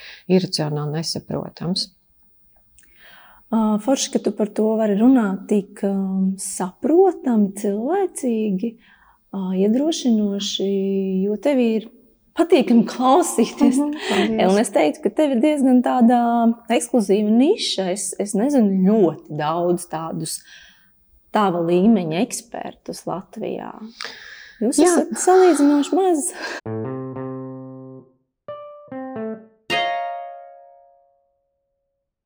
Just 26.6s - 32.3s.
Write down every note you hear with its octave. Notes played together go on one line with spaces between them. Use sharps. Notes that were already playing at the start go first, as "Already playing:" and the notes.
A2
C3
C3
D5
C4
A3
C#5 D#5 F5 A#5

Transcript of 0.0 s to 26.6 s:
iracionāli nesaprotams. Forši, ka tu par to vari runāt tik saprotami, cilvēcīgi, iedrošinoši, jo tev ir patīkami klausīties. Uh -huh, un es teiktu, ka tev ir diezgan tāda ekskluzīva niša. Es, es nezinu ļoti daudz tādus tava līmeņa ekspertus Latvijā. Jūs jā. esat salīdzinoši maz.